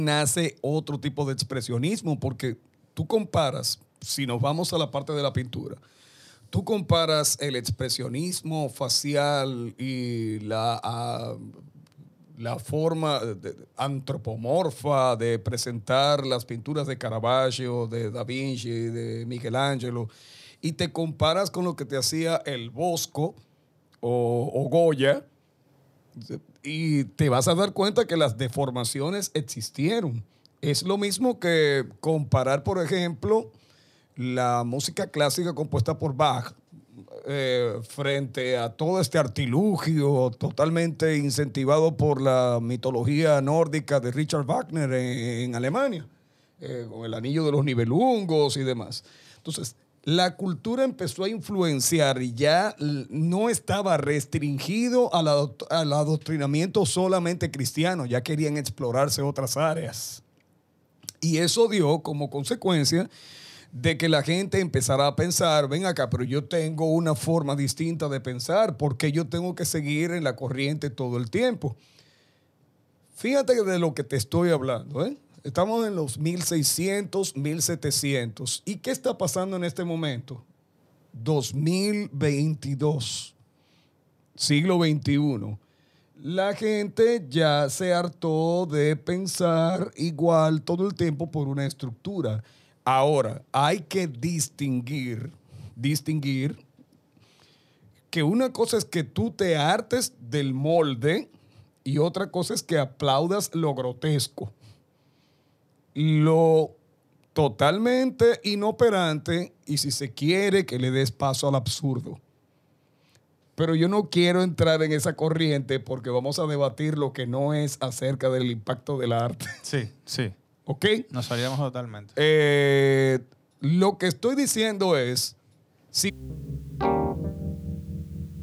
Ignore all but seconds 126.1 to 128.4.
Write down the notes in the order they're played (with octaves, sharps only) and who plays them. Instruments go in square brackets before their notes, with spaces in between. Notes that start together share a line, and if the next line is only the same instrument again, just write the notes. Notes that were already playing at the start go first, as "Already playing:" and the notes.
Already playing: [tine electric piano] C2 C3
D#3
C#2 C#3
[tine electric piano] D#2 D#3 [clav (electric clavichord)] G3 A#3 C#4 G4
[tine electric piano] D#3
F2 F3
G3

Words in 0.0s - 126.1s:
nace otro tipo de expresionismo, porque tú comparas, si nos vamos a la parte de la pintura, tú comparas el expresionismo facial y la, ah, la forma antropomorfa de presentar las pinturas de Caravaggio, de Da Vinci, de Michelangelo, y te comparas con lo que te hacía el Bosco o, o Goya, y te vas a dar cuenta que las deformaciones existieron. Es lo mismo que comparar, por ejemplo, la música clásica compuesta por Bach eh, frente a todo este artilugio totalmente incentivado por la mitología nórdica de Richard Wagner en, Alemania, eh, con el anillo de los nivelungos y demás. Entonces, la cultura empezó a influenciar y ya no estaba restringido al, al adoctrinamiento solamente cristiano, ya querían explorarse otras áreas. Y eso dio como consecuencia de que la gente empezara a pensar, ven acá, pero yo tengo una forma distinta de pensar, porque yo tengo que seguir en la corriente todo el tiempo? Fíjate de lo que te estoy hablando, ¿eh? Estamos en los 1600, 1700. ¿Y qué está pasando en este momento? 2022, siglo XXI. La gente ya se hartó de pensar igual todo el tiempo por una estructura. Ahora, hay que distinguir, distinguir que una cosa es que tú te hartes del molde y otra cosa es que aplaudas lo grotesco. Lo totalmente inoperante y si se quiere que le des paso al absurdo. Pero yo no quiero entrar en esa corriente porque vamos a debatir lo que no es acerca del impacto del arte. Sí, sí. ¿Ok? Nos salíamos totalmente. Eh, lo que estoy diciendo es, si